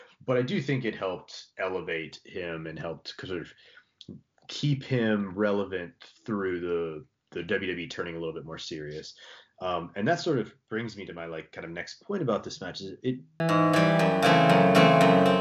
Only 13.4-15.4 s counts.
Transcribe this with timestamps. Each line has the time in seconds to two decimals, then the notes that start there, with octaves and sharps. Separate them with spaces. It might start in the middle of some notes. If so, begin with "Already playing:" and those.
Already playing: E3
13.49 G#2
13.73 E3 G3
13.99 F#2
14.22 C#3 E3 A3 C4
14.49 F#2
14.75 C#3 E3 A3 C4
15.01 F#2
15.26 C4